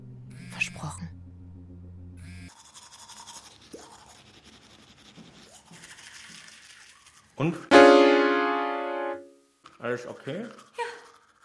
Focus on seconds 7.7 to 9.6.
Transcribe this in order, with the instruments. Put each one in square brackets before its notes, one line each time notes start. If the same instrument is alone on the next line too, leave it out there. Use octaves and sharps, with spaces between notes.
[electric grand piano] C#4 D4 F4 G#4 C#5